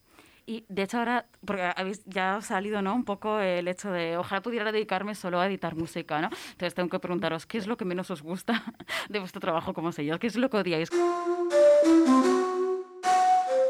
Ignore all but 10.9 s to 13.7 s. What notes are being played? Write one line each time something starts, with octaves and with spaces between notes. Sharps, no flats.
F4
D5
E4
C4
F#4
F#5
C5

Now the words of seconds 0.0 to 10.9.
Y de hecho ahora, porque habéis, ya ha salido ¿no? un poco el hecho de ojalá pudiera dedicarme solo a editar música, ¿no? Entonces tengo que preguntaros, ¿qué es lo que menos os gusta de vuestro trabajo como sello? ¿Qué es lo que odiáis?